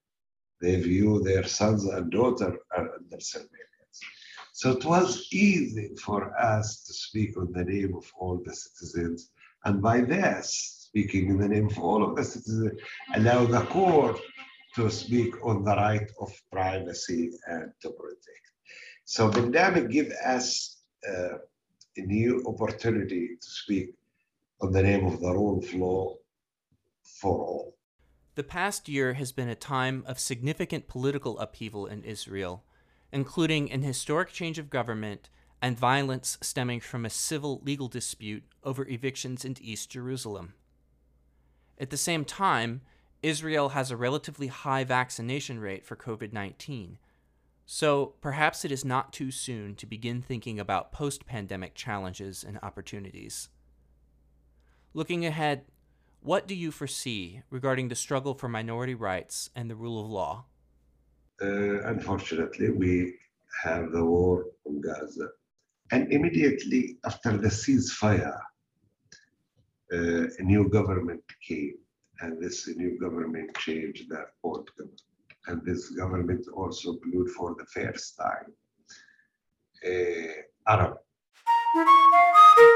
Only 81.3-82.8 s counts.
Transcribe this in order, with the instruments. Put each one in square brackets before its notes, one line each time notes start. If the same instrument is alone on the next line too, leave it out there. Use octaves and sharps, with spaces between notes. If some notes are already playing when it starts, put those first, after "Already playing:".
[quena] A#5
E4
C#6
F5
D#6
A#4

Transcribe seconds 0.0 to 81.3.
they view their sons and daughters under surveillance. So it was easy for us to speak on the name of all the citizens. And by this, speaking in the name of all of the citizens, allow the court to speak on the right of privacy and to protect. So the pandemic give us uh, a new opportunity to speak on the name of the rule of law for all. The past year has been a time of significant political upheaval in Israel, including an historic change of government and violence stemming from a civil legal dispute over evictions in East Jerusalem. At the same time, Israel has a relatively high vaccination rate for COVID 19, so perhaps it is not too soon to begin thinking about post pandemic challenges and opportunities. Looking ahead, what do you foresee regarding the struggle for minority rights and the rule of law? Uh, unfortunately, we have the war in Gaza. And immediately after the ceasefire, uh, a new government came, and this new government changed the old government. And this government also included for the first time Arab